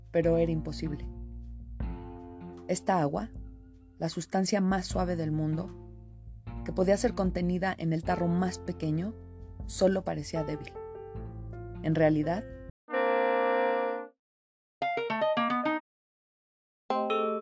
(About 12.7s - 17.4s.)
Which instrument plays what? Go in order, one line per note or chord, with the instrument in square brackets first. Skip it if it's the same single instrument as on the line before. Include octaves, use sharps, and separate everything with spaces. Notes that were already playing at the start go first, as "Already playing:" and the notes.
[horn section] A#3 C4 D4
[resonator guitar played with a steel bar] F5
A#4
A3
D#5
A#3
B3
D#4
[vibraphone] A3 G4 D#5 [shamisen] C4
[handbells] G#4 A4 E6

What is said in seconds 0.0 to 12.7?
pero era imposible. Esta agua, la sustancia más suave del mundo, que podía ser contenida en el tarro más pequeño, solo parecía débil. En realidad,